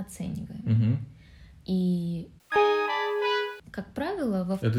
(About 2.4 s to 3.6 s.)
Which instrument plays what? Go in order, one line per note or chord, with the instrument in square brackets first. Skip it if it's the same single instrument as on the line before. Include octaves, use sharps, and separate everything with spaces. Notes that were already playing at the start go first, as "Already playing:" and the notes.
[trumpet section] D#4 G#5 D#6 [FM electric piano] G#4 G#6
[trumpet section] D5 A5 B5
B4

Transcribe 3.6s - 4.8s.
как правило, во... Это